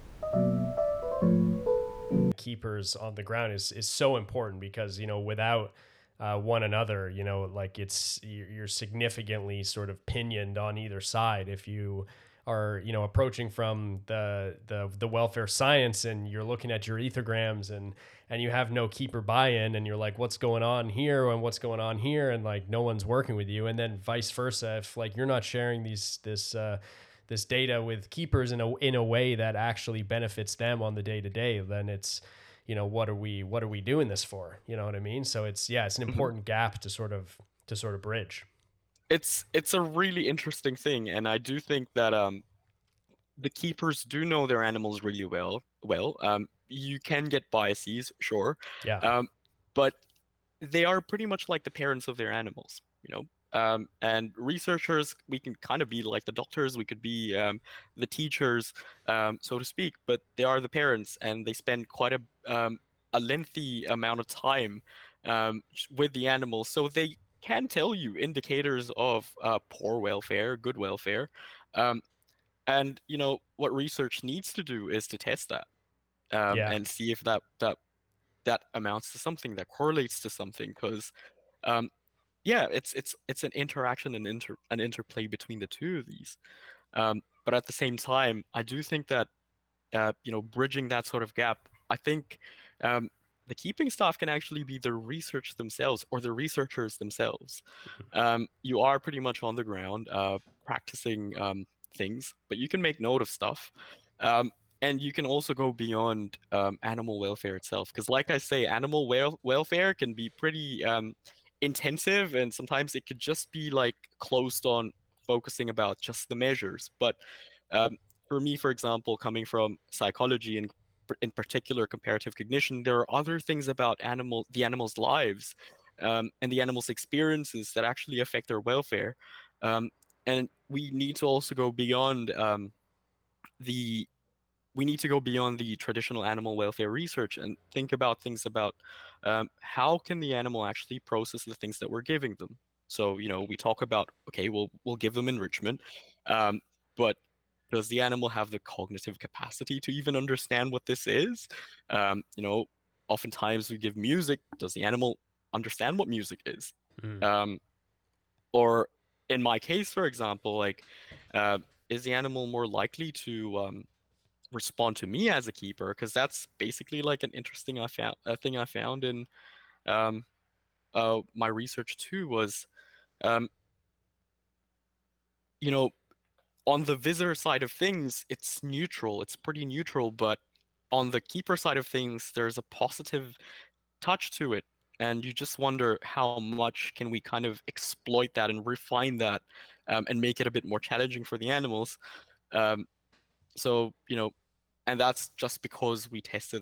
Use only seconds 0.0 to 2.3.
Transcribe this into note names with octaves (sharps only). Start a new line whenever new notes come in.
D#5
B2 F#3 A#3 D5 E5
D5 E5
B4
C5
G#2 F3 A3 B4 C#5
A4 B4
C3 D#3 F#3 A#3 C#4